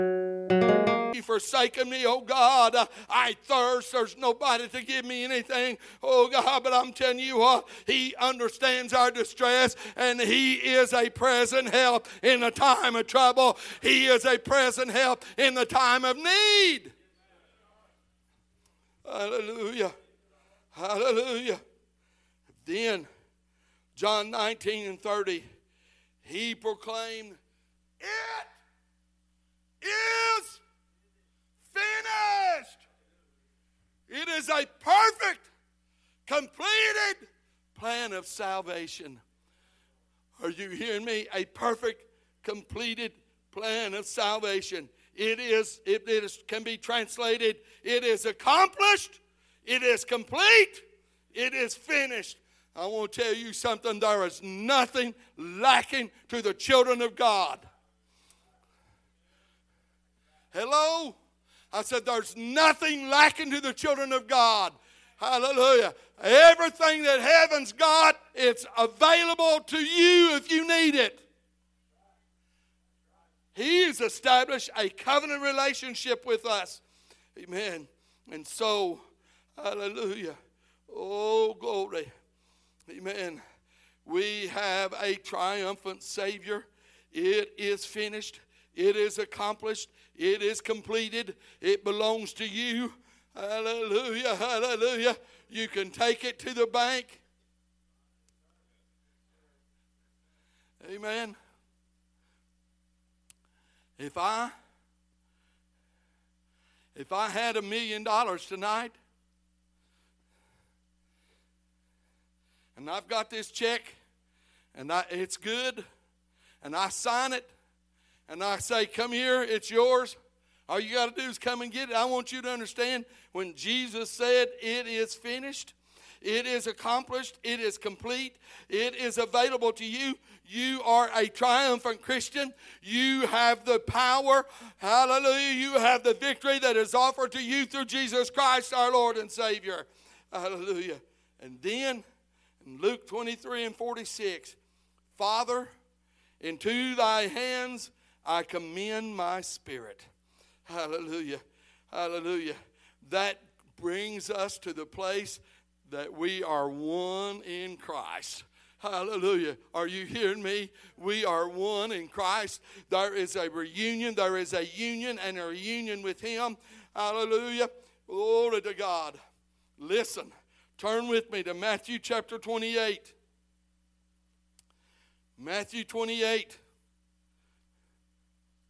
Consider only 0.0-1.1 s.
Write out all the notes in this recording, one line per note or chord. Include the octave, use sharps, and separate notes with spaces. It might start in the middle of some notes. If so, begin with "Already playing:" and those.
Already playing: F#3
F#3
A#3
G#3
A#3